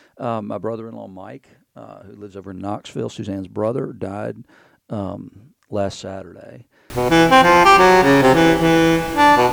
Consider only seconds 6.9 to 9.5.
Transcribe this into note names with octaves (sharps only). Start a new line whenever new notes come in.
B2
E3
C4
F3
G4
F#3
C#3
C3
E3
E3
D4
B2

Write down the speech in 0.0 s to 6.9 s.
um, my brother-in-law Mike, uh, who lives over in Knoxville, Suzanne's brother, died um, last Saturday,